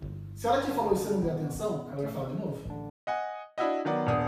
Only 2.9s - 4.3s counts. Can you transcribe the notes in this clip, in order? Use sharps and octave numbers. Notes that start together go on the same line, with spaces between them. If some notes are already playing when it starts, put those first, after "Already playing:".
D#5 F#5 G#5
D4 E4 F#4 D#5
D#3 F#3 B3 D5
D#1 B3 D4 D#6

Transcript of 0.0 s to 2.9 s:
Se ela te falou e você não deu atenção, ela vai falar de novo.